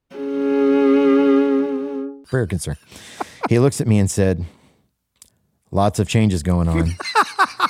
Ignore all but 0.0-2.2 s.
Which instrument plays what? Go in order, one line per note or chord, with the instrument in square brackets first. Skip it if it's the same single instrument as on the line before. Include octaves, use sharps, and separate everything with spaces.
[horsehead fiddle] C#4 G#4